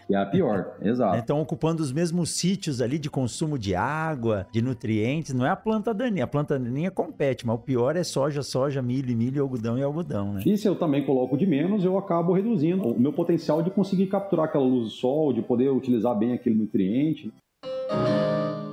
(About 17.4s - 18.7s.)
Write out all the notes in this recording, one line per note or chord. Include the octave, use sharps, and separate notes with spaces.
C4
B1 D#3 G#3 C#4 D#5
D#3 G#3 D4 C5 D5 D#5